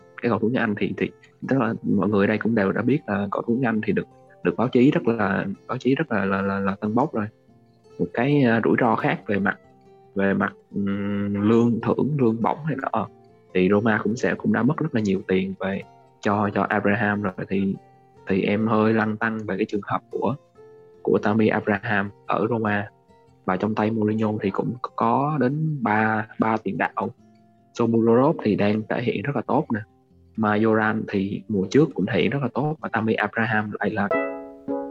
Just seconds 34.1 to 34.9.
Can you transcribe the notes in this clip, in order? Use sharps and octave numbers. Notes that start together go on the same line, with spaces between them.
C#4 G#4 B4 E5
C#4 G#4 B4